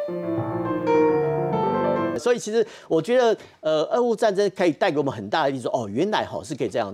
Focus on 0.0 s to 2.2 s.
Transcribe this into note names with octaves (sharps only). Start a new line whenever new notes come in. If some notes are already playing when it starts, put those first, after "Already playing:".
Already playing: D5
F3
A2
A#1
F3
D#3 C5
D#3
A#4
D#2
D3 A#4
D2
F3
G2 A4
G1 G4
C5
F3 D5
A2 C5